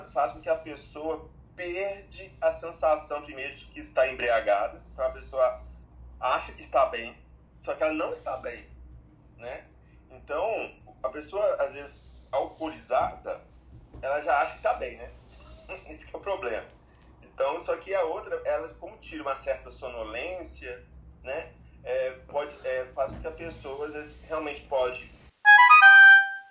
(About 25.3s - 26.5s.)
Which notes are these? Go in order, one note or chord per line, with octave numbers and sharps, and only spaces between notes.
G#5
B5
D#6
G5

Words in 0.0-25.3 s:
faz com que a pessoa perde a sensação primeiro de que está embriagada. Então a pessoa acha que está bem, só que ela não está bem, né? Então a pessoa às vezes alcoolizada, ela já acha que está bem, né? Esse é o problema. Então, só que a outra, ela como tira uma certa sonolência, né? É, pode, é, faz com que a pessoa às vezes realmente pode